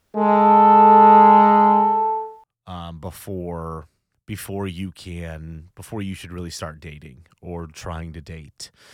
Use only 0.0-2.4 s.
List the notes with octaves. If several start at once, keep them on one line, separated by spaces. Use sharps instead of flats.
G#3 A4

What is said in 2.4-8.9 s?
um, before before you can before you should really start dating or trying to date.